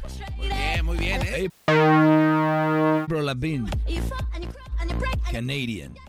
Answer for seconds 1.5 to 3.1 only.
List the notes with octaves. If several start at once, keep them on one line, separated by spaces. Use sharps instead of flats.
D#3